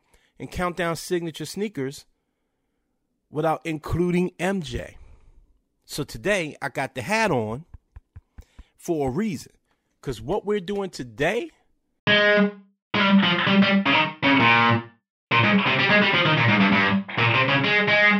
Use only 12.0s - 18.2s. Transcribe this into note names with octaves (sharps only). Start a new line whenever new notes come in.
G#3
G#3
G3
F3
G3
G3
C#3
D#3
C#3
A#2
A#2
G#2
C3
G3
G#3
G3
F3
D#3
A#2
G#2
G2
G2
A#2
C3
C#3
G#3
G#3